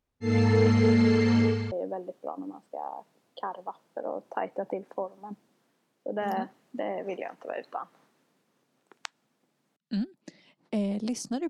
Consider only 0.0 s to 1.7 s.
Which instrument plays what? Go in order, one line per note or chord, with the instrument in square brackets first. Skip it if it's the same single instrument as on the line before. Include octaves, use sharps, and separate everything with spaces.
[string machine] G#2 A#3 A4 A5 C7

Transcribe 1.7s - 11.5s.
är väldigt bra när man ska karva för att tajta till formen. Så det, mm. det vill jag inte vara utan. Mm. Eh, lyssnar du